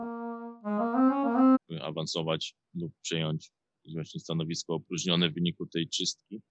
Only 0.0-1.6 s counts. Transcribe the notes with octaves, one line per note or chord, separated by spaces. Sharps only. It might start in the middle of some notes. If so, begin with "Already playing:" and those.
Already playing: A#3
G#3
A#3
C4
C#4
A#3
C4